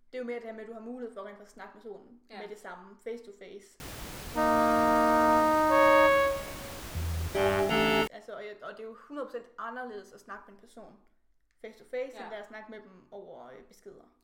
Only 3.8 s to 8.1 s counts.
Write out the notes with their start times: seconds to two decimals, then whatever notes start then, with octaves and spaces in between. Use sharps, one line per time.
4.36 A#3 D#4
5.71 C#5
6.95 E2
7.35 G2 G3 G4 E5 G#5
7.69 A1 D4 A4 A#5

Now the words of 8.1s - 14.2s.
Altså, og, jeg, og det er jo 100% anderledes at snakke med en person face to face, Ja. ja. end det at snakke med dem over øh, beskeder.